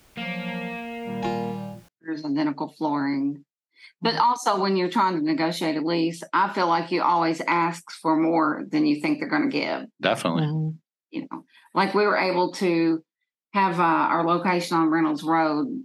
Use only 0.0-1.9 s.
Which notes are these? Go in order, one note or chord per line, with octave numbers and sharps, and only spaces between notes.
F3 F#3 A#3
A#2 D#3 G3
F4 G#5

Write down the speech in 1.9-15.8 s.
There's identical flooring. But also, when you're trying to negotiate a lease, I feel like you always ask for more than you think they're going to give. Definitely. You know, like we were able to have uh, our location on Reynolds Road.